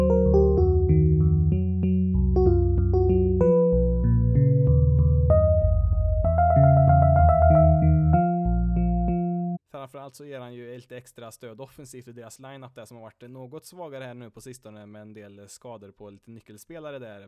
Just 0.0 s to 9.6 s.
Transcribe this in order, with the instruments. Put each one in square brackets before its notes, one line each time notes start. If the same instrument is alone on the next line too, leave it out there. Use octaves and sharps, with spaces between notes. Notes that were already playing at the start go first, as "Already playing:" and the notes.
Already playing: [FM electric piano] D2 F#3 C5
A#4
D2
G4
F2 F#4
D#3
F2
F#3
F#3
C2
F#4
F#2 F4
F#2
F#4
F#3
F3 B4
B1
A#2
C#3
D#2
D#2
F#2 D#5
G#1
G#1
E2 E5
F5
E5
C#3
F5
E5
E2 F5
E5
D#2 F5
E5
F5
D#3 E5
D#3
F3 F5
A#1
F3
F3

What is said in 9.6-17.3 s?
Framförallt så ger han ju lite extra stöd offensivt i deras lineup där som har varit något svagare här nu på sistone med en del skador på lite nyckelspelare där.